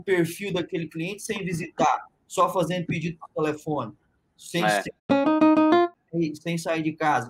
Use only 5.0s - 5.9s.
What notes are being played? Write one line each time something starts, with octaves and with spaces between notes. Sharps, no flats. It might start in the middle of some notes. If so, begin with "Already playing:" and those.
C#4
D#4
D#4
D#4
F4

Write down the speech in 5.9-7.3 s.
sem, sem, sair de casa.